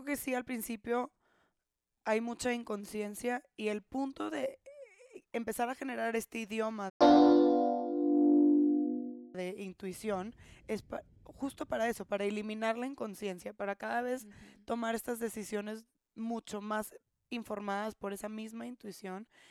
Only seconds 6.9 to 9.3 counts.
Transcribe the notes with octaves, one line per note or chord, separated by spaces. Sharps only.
B3 D4 F4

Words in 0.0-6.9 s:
creo que sí, al principio hay mucha inconsciencia y el punto de empezar a generar este idioma